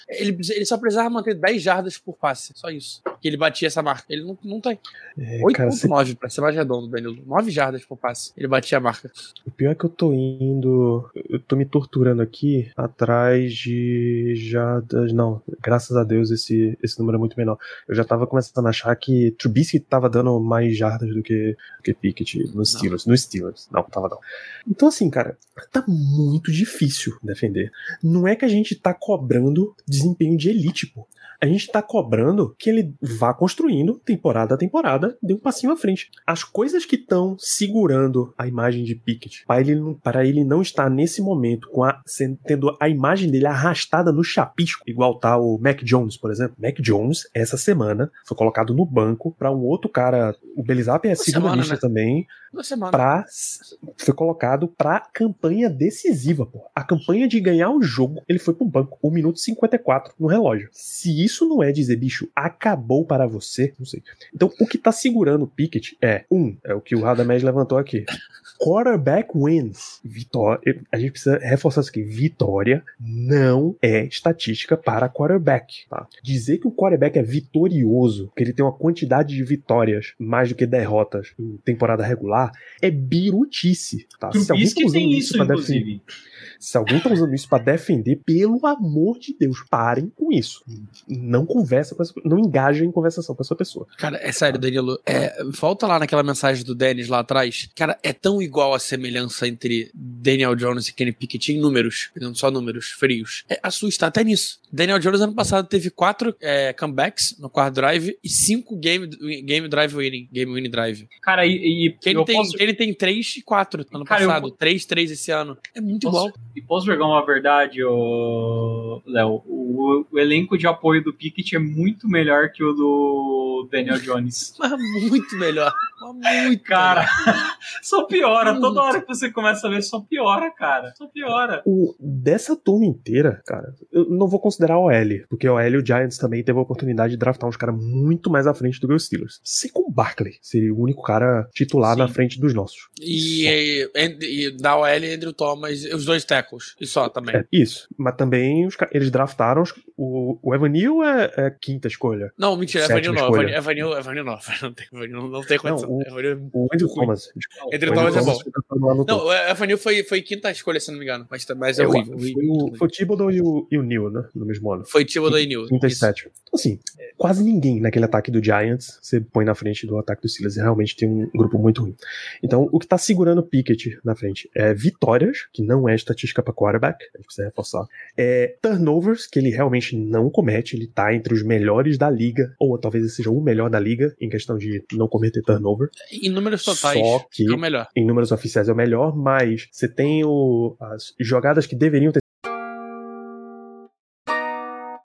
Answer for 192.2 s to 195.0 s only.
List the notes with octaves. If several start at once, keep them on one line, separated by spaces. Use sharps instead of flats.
A#3 G4
B3 D#4 A#5 D6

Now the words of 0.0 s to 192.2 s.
Ele, ele só precisava manter 10 jardas por passe. Só isso. Que ele batia essa marca. Ele não, não tem. É, cara, cê- 8.9, pra ser mais redondo, Danilo. 9 jardas por passe. Ele batia a marca. o pior é que eu tô indo. Eu tô me torturando aqui atrás de jardas. Não, graças a Deus esse, esse número é muito menor. Eu já tava começando a achar que Trubisky tava dando mais jardas do que, do que Pickett nos. Steelers. No Steelers. Não, tava não. Então, assim, cara, tá muito difícil defender. Não é que a gente tá cobrando desempenho de elite, pô. A gente tá cobrando que ele vá construindo, temporada a temporada, dê um passinho à frente. As coisas que estão segurando a imagem de Pickett, para ele, não- para ele não estar nesse momento com a, tendo a imagem dele arrastada no chapisco, igual tá o Mac Jones, por exemplo. Mac Jones, essa semana, foi colocado no banco para um outro cara. O Belizap é lista né? também Uma semana. pra, foi colocado pra campanha decisiva, pô. A campanha de ganhar o jogo, ele foi pro banco. 1 minuto e 54 no relógio. Se isso não é dizer, bicho, acabou para você, não sei. Então, o que tá segurando o Pickett é, um, é o que o Radamés levantou aqui. Quarterback wins. Vitória. A gente precisa reforçar isso aqui. Vitória não é estatística para quarterback. Tá? Dizer que o quarterback é vitorioso, que ele tem uma quantidade de vitórias mais do que derrotas em temporada regular, é birutice. Tá? Se alguém tá usando tem isso isso, inclusive. Se alguém tá usando isso pra defender, pelo amor de Deus, parem com isso. Não conversa com essa, não engaja em conversação com essa pessoa. Cara, é sério, Danilo. É, volta lá naquela mensagem do Dennis lá atrás. Cara, é tão igual a semelhança entre Daniel Jones e Kenny Pickett em números, pegando só números frios. É, assusta até nisso. Daniel Jones ano passado teve quatro é, comebacks no quarto drive e cinco game, game drive winning, game winning drive. Cara, e, e Kenny eu tem, posso, Kenny tem três e quatro ano Cara, eu- passado, três, três esse ano. É muito Posso- igual. E posso jogar uma verdade, Léo? O, o elenco de apoio do Pickett é muito melhor que o do Daniel Jones. Mas muito melhor. Mas muito Cara, só piora. Muito. Toda hora que você começa a ver, só piora, cara. Só piora. O, dessa turma inteira, cara, eu não vou considerar o L, porque o L e o Giants também teve a oportunidade de draftar uns caras muito mais à frente do que os Steelers. Seco Barkley seria o único cara titular Sim. na frente dos nossos. E, e, e da OL, Andrew Thomas, os dois tackles. E só também. É, isso. Mas também os eles draftaram os- o, o Evanil é, é quinta escolha. Não, mentira, Sétima Evanil não. Evanil, Evanil, Evanil não. Não tem, Evanil não tem condição. o- Evanil é- O Andrew Ruim. Thomas. desculpa. Entre O Thomas é bom. topo. Não, o Evanil foi, foi quinta escolha, se não me engano. Mas, mas é horrível. Foi o, muito foi o Thibodeau e o, e o Neil, né? No mesmo ano. Foi Thibodeau e e sétima. Então, assim, quase ninguém naquele ataque do Giants você põe na frente do ataque do Steelers. Realmente tem um grupo muito ruim. Então, o que tá segurando o Pickett na frente é vitórias, que não é estatística para quarterback, a gente precisa reforçar. É turnovers, que ele realmente não comete, ele tá entre os melhores da liga, ou talvez ele seja o melhor da liga em questão de não cometer turnover. Em números totais, Só que é o melhor. em números oficiais é o melhor, mas você tem o, as jogadas que deveriam ter